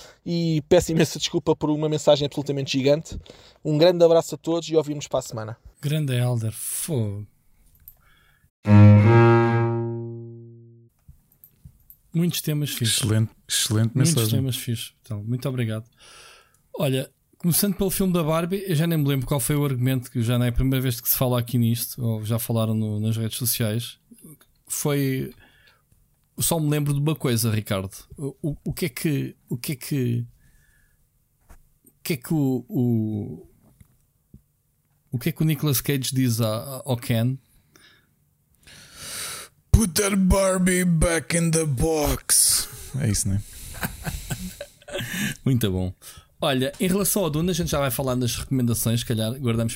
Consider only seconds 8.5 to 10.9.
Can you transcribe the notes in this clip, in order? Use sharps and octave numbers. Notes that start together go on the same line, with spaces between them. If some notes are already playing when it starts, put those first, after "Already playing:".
G#2
A#2